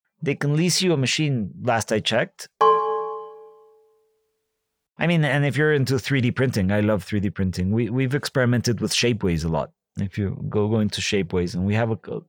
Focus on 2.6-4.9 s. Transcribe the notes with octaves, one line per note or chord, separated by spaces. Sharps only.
A4 D5 G#5 C6 C#6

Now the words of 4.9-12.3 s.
I mean, and if you're into 3D printing, I love 3D printing. We we've experimented with shapeways a lot if you go go into shapeways and we have a,